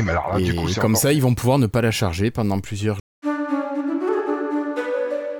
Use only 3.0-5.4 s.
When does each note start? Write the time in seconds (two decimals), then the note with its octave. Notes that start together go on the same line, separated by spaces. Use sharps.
3.24 D4
3.49 C#4
3.75 D4
3.87 E4
4.00 F#4
4.08 A4
4.14 G#4
4.26 D4
4.51 D4
4.76 B4
4.93 C#5
5.10 D5